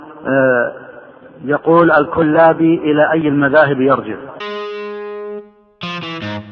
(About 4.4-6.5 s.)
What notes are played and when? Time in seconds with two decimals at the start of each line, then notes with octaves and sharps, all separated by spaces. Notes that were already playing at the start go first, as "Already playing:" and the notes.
Already playing: G#3
5.83 F3
6.03 E3
6.22 G#2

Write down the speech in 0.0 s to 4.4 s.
آه يقول الكلابي إلى أي المذاهب يرجع؟